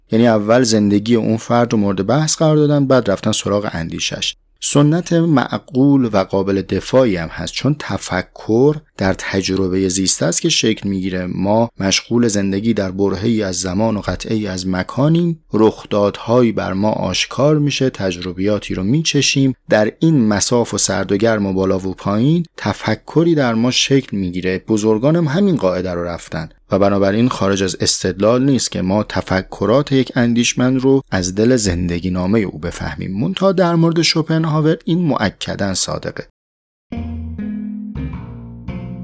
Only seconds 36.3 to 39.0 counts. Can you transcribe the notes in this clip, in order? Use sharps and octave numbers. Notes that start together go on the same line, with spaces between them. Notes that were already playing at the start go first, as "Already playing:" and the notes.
E2 A#3
G#3 B3
C#2 D#3 C4
A#1
B1 F3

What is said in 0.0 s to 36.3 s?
یعنی اول زندگی اون فرد رو مورد بحث قرار دادن بعد رفتن سراغ اندیشش سنت معقول و قابل دفاعی هم هست چون تفکر در تجربه زیسته است که شکل می‌گیره. ما مشغول زندگی در برهی از زمان و قطعی از مکانیم. رخدادهایی بر ما آشکار میشه تجربیاتی رو میچشیم. در این مساف و سرد و گرم و بالا و پایین تفکری در ما شکل می‌گیره. بزرگانم همین قاعده رو رفتن. و بنابراین خارج از استدلال نیست که ما تفکرات یک اندیشمند رو از دل زندگی نامه او بفهمیم. منتها در مورد شوپنهاور این معکدا صادقه.